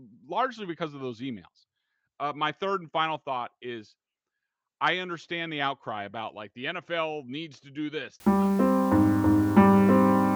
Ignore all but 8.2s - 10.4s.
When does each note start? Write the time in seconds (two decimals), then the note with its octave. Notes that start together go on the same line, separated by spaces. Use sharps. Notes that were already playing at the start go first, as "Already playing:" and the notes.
8.26 G3
8.59 C4
8.91 G#2
9.24 G#2
9.56 G3
9.89 C4